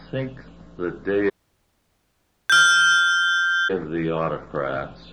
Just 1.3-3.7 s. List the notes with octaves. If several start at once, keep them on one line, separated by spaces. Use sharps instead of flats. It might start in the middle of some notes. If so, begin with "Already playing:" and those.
F6 G6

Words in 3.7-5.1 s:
of the autocrats